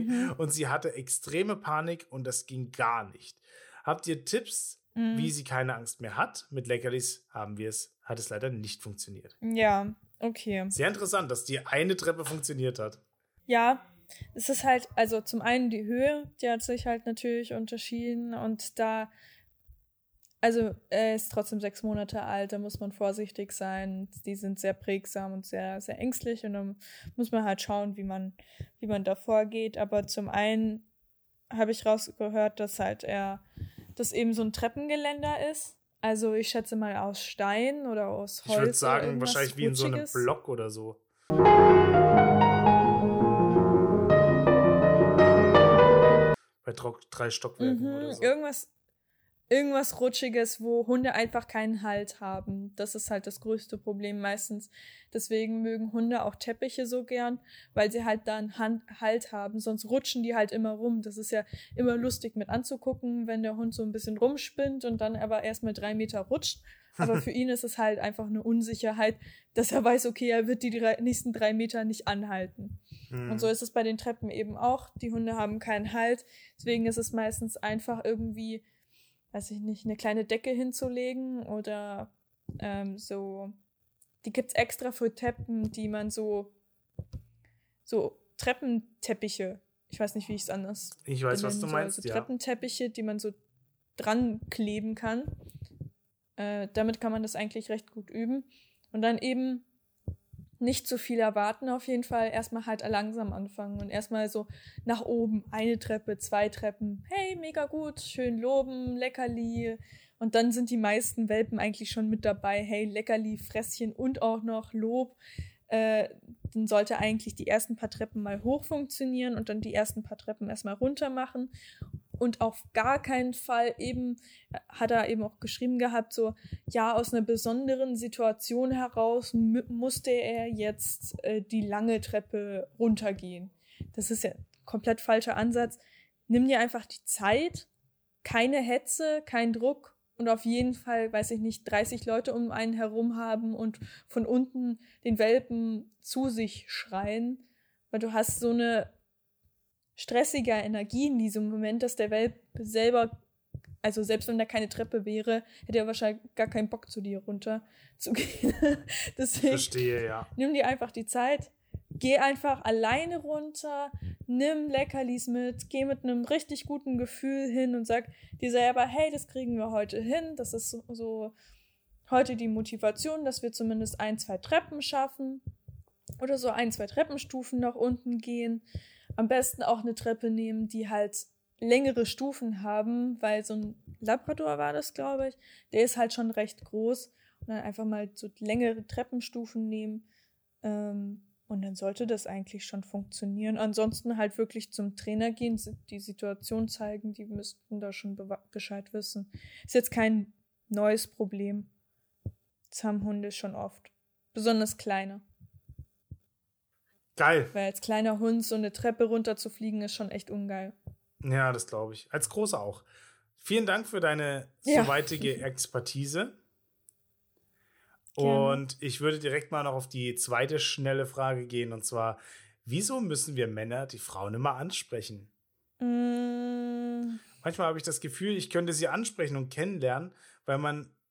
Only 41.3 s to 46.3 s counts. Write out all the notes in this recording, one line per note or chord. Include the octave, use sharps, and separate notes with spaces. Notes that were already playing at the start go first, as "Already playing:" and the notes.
Already playing: D#3 F#3
F#2
G#4
F#2
F#4
F#3
D#3 F5
G#2
F#5
G#2
A#5
G#3
G#3 G#5
A#2
G#3
A#2
F3
F#2
F#2
G#3
D3 D#5
F2
F2 D5
F3
D3 D#5
F#2
F#2 D#5
G#3
D#3 D5
D#2
B4
D#2
D#5
A#3